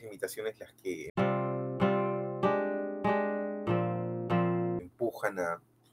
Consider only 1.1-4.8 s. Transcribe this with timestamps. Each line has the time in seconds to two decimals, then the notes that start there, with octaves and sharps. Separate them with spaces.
1.17 C3 G3 C4 F4
1.80 C3 G3 C4 F4
2.43 G#3 D4 G4
3.04 G#3 D4 G4
3.67 A#2 F3 C4
4.30 A#2 F3 C4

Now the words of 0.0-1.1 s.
limitaciones las que